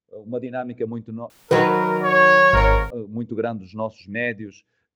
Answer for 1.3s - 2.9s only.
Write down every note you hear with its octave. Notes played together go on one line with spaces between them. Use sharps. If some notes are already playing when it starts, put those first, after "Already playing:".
D#3 F#3 F#4 A#4 B4
C#5
G#1 A#4 C#5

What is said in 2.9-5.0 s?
muito grande dos nossos médios,